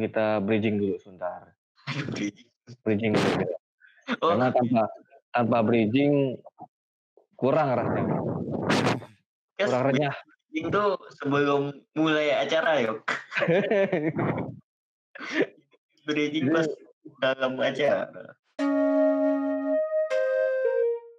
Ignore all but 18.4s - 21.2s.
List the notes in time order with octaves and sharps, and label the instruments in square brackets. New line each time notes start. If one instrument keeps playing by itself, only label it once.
[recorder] C#4 [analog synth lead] D#5
[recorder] C5
[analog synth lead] A#4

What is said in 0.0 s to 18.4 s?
kita bridging dulu sebentar. Bridging dulu. Oh, Karena tanpa tanpa bridging kurang rasanya. Kurang renyah. itu sebelum mulai acara yuk. Bridging pas dalam acara.